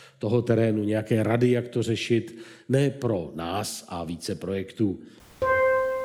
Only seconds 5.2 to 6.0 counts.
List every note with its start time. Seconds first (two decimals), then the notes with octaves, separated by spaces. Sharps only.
5.42 C5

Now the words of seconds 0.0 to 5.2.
toho terénu, nějaké rady, jak to řešit, ne pro nás a více projektů